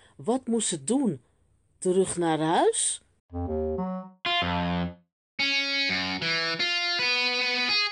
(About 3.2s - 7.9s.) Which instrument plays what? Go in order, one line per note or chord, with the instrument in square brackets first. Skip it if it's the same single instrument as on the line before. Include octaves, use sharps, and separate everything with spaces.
[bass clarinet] F2
D#2
F#3
[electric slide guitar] F4
F2
[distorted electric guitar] C#4
F#2
E3
F4
B3 B4
G#4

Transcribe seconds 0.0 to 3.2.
Wat moest ze doen? Terug naar huis?